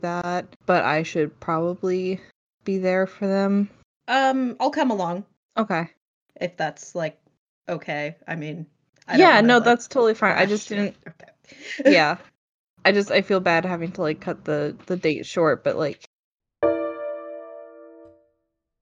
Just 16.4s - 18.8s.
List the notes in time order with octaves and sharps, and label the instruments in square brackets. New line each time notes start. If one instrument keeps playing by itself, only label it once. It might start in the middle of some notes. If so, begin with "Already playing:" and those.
[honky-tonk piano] E4 A#4 D5